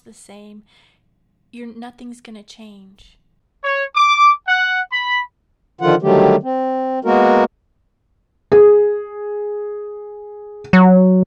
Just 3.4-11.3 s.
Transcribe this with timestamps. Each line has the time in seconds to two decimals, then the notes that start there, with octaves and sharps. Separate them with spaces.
3.64 C#5
3.96 D6
4.48 F#5
4.92 B5
5.81 D3 D#3 F3 F4 F#5
6.02 D3 D#3 F#3 G3 A3 G4
6.43 C4
7.05 G#3 A#3 B3 F#4 A#4
8.52 G#4
10.73 F#3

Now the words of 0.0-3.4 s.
the same, you're nothing's going to change.